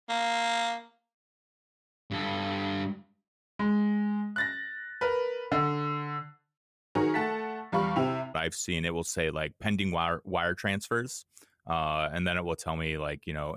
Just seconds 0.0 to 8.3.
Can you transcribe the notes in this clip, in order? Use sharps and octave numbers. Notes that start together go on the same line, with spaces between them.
A#3
G2 A4
G#3
F#6 A6 A#6
A#4 B4
D3
D#3 D#4 F#4 G#4 A#4 C#5
A3 F#5 A5 A6 B6
E2 G3 F4 F5 B5 C#6
C3 C4 E4 G4 F7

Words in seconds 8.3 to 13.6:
I've seen, it will say like pending wire wire transfers, uh, and then it will tell me like you know